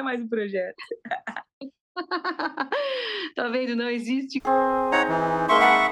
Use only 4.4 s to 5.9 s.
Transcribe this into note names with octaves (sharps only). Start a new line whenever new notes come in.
C4 G#4
D#4 C#5 F#5 A#5
E3
G#3 A#3 E5 C6 C#6
F#5 A5 B5